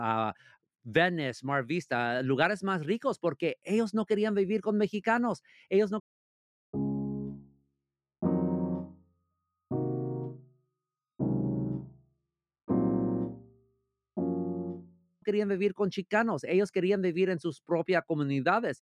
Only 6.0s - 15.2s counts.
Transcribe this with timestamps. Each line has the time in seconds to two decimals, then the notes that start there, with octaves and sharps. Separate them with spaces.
6.73 C#2 C#3 G#3
8.22 F2 D#3 F#3 C4 D#4
9.71 C3 D#3 A#3 D#4 F#4
11.19 C#2 C3 D#3 F#3 C#4
12.68 C2 A#2 F#3 C4 D#4
14.17 F#2 F3 A#3 C#4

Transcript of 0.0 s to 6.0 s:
a Venice, Mar Vista, lugares más ricos, porque ellos no querían vivir con mexicanos, ellos no